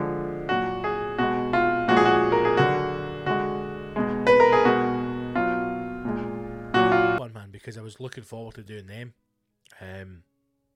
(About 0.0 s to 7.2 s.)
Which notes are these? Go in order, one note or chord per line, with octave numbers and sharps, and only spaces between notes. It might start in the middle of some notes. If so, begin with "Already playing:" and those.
Already playing: D3 F3 G#3
A#2 F#3 F#4
G#4
B2 G#3 F#4
F4
A#2 F3 G#3 F#4
G#4
F#4
A#4
G#4
D3 F#3 F#4
D3 G#3 F#4
B2 G#3
B4
A#4
G#4
B2 G#3 F#4
B2 F#3 F4
A#2 G#3
A#2 F#3 F#4
F4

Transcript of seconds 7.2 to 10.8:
one, man. Because I was looking forward to doing them. Um,